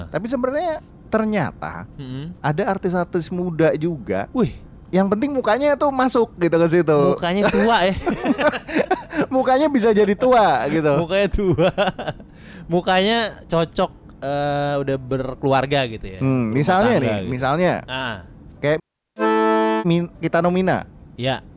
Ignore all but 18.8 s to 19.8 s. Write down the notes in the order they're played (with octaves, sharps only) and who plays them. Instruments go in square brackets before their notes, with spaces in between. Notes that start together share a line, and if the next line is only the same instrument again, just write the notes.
[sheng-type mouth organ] A3 E4 A4 C5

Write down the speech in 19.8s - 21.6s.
Min, kita nomina. ya.